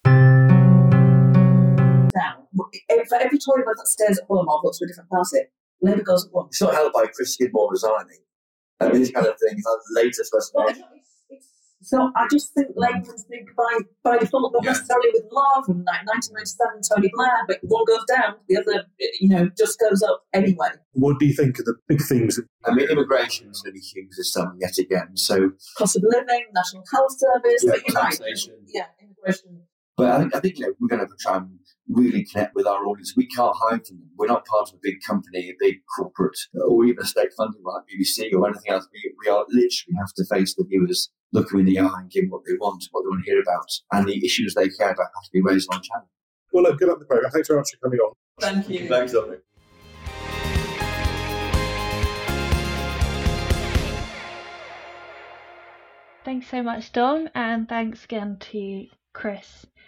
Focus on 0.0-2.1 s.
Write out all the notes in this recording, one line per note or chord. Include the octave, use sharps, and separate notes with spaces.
C3 A6
F#3
C3
F#3
C3